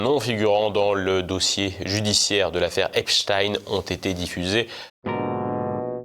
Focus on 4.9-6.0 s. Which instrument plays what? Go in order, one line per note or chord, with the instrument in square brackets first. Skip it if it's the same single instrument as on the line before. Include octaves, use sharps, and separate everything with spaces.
[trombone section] A#1 B2 [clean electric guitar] G#2 D3 A#4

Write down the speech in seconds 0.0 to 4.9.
noms figurant dans le dossier judiciaire de l'affaire Epstein ont été diffusés.